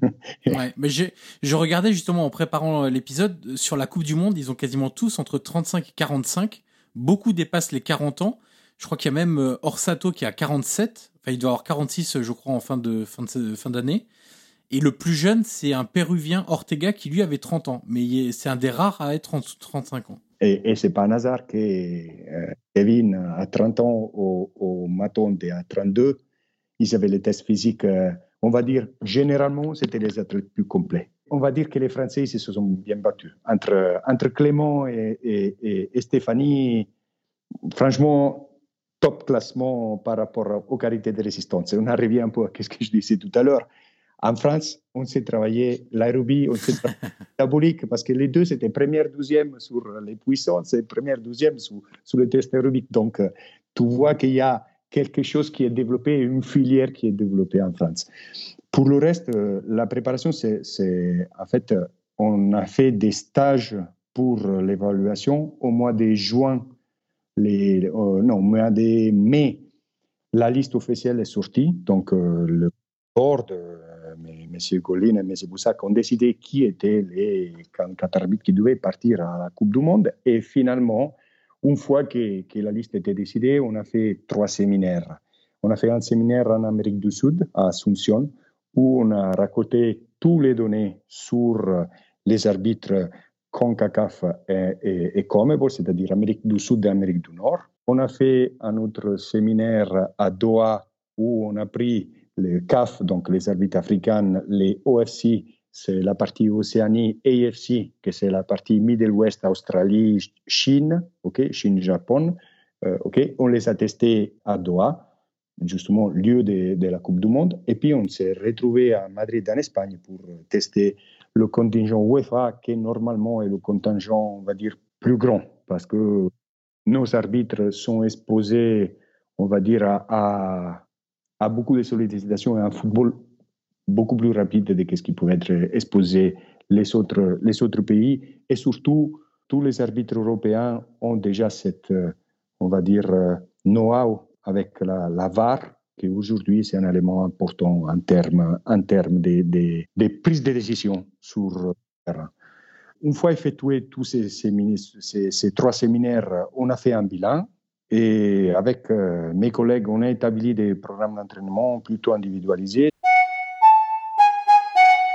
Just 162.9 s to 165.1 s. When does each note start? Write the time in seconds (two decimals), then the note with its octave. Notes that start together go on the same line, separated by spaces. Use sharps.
163.03 F#5
163.61 A5
164.18 G#5
164.47 G#5
164.75 F#5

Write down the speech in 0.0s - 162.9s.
ouais, mais je regardais justement en préparant l'épisode, sur la Coupe du Monde, ils ont quasiment tous entre 35 et 45. Beaucoup dépassent les 40 ans. Je crois qu'il y a même euh, Orsato qui a 47. Enfin, il doit avoir 46, je crois, en fin de fin fin d'année. Et le plus jeune, c'est un Péruvien, Ortega, qui lui avait 30 ans. Mais c'est un des rares à être en dessous de 35 ans. Et, et c'est pas un hasard que euh, Kevin, à 30 ans, au, au Matonde à 32, ils avaient les tests physiques, euh, on va dire, généralement, c'était les athlètes plus complets. On va dire que les Français ils se sont bien battus. Entre, entre Clément et, et, et Stéphanie, franchement, top classement par rapport aux qualités de résistance. On en revient un peu à ce que je disais tout à l'heure. En France, on s'est travaillé l'aérobie, on s'est travaillé métabolique, parce que les deux, c'était première, douzième sur les puissances et première, douzième sur, sur le test aérobique. Donc, euh, tu vois qu'il y a quelque chose qui est développé, une filière qui est développée en France. Pour le reste, euh, la préparation, c'est en fait, euh, on a fait des stages pour l'évaluation au mois de juin, les, non, au mois de mai, la liste officielle est sortie, donc le board M. Collin et M. Boussac ont décidé qui étaient les quatre arbitres qui devaient partir à la Coupe du Monde. Et finalement, une fois que, que, la liste était décidée, on a fait trois séminaires. On a fait un séminaire en Amérique du Sud, à Asunción, où on a raconté toutes les données sur les arbitres CONCACAF et, et, et Comebol, c'est-à-dire Amérique du Sud et Amérique du Nord. On a fait un autre séminaire à Doha où on a pris les CAF, donc les arbitres africains, les OFC, c'est la partie Océanie, AFC, que c'est la partie Middle West, Australie, Chine, ok, Chine-Japon, euh, ok, on les a testés à Doha, justement lieu de, de, la Coupe du Monde, et puis on s'est retrouvé à Madrid, en Espagne, pour tester le contingent UEFA, qui normalement est le contingent, on va dire, plus grand, parce que nos arbitres sont exposés, on va dire, à, à a beaucoup de sollicitation et un football beaucoup plus rapide de ce qui pouvait être exposé les autres, les autres pays. Et surtout, tous les arbitres européens ont déjà cette, euh, on va dire, euh, know-how avec la, VAR, qui aujourd'hui c'est un élément important en termes en termes de, de, de, prise de décision sur le terrain. Une fois effectué tous ces, ces, ces, ces trois séminaires, on a fait un bilan et avec euh, mes collègues, on a établi des programmes d'entraînement plutôt individualisés.